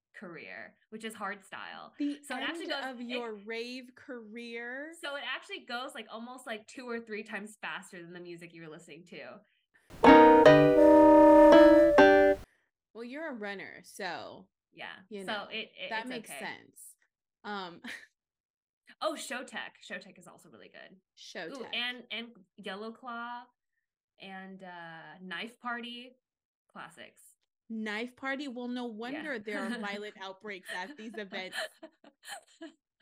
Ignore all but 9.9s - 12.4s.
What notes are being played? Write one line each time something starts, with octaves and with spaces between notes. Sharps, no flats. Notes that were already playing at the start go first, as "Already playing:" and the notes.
B3 C#4 D#4 A#4
D3 D4 G4 B4 D#5
D#4 D5
E4
D4 G4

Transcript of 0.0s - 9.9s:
career, which is hard style. The so end it actually goes, of your it, rave career. So it actually goes like almost like two or three times faster than the music you're listening to.